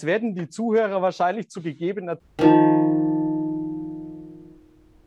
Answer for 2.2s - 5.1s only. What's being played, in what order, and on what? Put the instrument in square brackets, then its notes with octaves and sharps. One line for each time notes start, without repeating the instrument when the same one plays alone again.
[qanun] D#3 F3